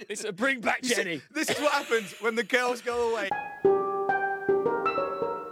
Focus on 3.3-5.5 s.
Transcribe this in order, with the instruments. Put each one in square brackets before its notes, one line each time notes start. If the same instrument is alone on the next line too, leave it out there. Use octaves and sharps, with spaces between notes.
[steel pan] G#5
G4
G5
G4
A#4
E6
C#5
A#4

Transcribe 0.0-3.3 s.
It's a bring back You see, Jenny. This is what happens when the girls go away.